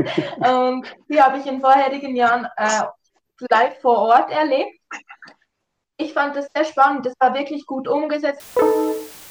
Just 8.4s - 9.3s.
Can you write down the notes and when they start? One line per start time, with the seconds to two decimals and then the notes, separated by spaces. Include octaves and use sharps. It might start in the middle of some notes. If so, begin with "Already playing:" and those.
8.56 B4
8.59 A4
8.62 D#4